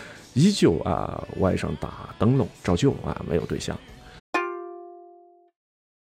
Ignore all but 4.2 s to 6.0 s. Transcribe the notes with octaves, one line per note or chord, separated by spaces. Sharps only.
F4 G4